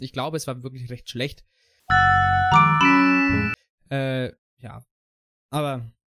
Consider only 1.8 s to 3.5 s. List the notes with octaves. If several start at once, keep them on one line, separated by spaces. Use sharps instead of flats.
F#1 F#5 E6 F#6 A6
D#3 F3 G#3 A#5 D6 D7
F#3 C#4 B5 B6 D7 E7
F2 A2 G#3